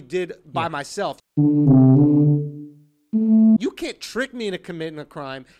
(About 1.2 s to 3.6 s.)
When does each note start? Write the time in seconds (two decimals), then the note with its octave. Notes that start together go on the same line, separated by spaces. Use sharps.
1.37 D3
1.66 C3
1.96 D3
3.14 A3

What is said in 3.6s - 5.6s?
You can't trick me into committing a crime